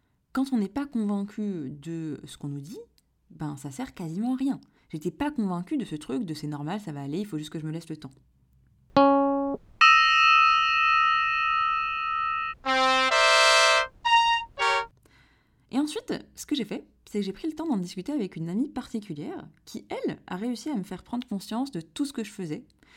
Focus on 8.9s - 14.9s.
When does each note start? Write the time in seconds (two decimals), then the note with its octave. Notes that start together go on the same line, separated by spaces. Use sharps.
8.97 C#4
9.81 D#6 E6 A#6 D#7 E7
12.66 C4
13.10 A#4 C5 D5 E5
14.05 A#5
14.58 G4 A#4 C#5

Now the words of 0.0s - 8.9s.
quand on n'est pas convaincu de ce qu'on nous dit, ben ça sert quasiment à rien. J'étais pas convaincue de ce truc, de c'est normal, ça va aller, il faut juste que je me laisse le temps.